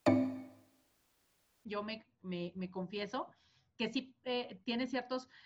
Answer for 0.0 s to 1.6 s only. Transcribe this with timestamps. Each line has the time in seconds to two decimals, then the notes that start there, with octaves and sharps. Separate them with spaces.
0.06 G#2 C4 E4 D5 C#7